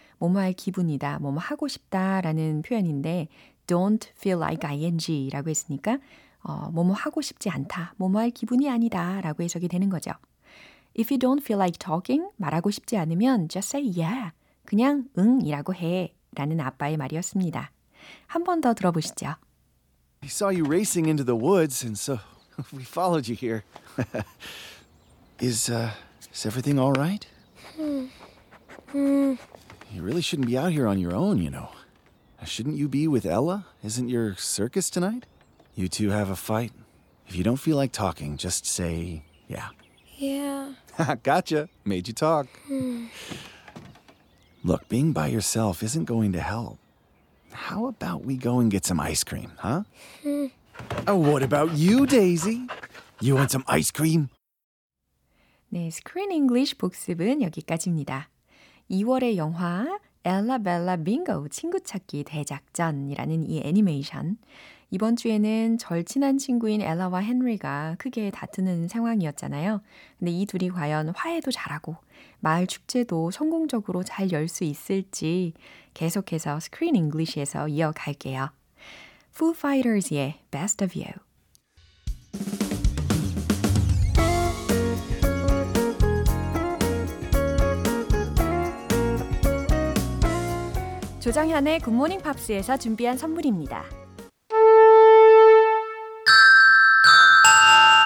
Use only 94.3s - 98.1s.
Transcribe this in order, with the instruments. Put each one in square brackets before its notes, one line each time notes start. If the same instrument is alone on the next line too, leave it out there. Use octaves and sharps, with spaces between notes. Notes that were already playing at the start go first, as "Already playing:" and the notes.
[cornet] A4
[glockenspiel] E6 G6 A6
D#6 E6 F#6 G6
A5 F7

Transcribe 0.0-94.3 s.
뭐뭐 할 기분이다, 뭐뭐 하고 싶다라는 표현인데 don't feel like ing라고 했으니까 어, 뭐뭐 하고 싶지 않다, 뭐뭐 할 기분이 아니다 라고 해석이 되는 거죠. If you don't feel like talking, 말하고 싶지 않으면 just say yeah. 그냥 응이라고 해 라는 아빠의 말이었습니다. 한 번 더 들어보시죠. We saw you racing into the woods, and so we followed you here. is uh, Is everything all right? You really shouldn't be out here on your own, you know. Shouldn't you be with Ella? Isn't your circus tonight? You two have a fight? If you don't feel like talking, just say, yeah. Yeah. gotcha. Made you talk. Look, being by yourself isn't going to help. How about we go and get some ice cream, huh? oh, what about you, Daisy? You want some ice cream? 네, 스크린 잉글리쉬 복습은 여기까지입니다. 2월의 영화 엘라 벨라 빙고 친구 찾기 대작전이라는 이 애니메이션. 이번 주에는 절친한 친구인 엘라와 헨리가 크게 다투는 상황이었잖아요. 근데 이 둘이 과연 화해도 잘하고 마을 축제도 성공적으로 잘 열 수 있을지 계속해서 screen English에서 이어갈게요. Foo Fighters의 Best of You. 조정현의 굿모닝 팝스에서 준비한 선물입니다.